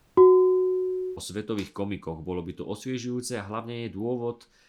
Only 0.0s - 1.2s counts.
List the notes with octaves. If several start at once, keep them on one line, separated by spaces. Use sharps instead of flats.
F#4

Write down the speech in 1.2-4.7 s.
svetových komikoch. Bolo by to osviežujúce a hlavne je dôvod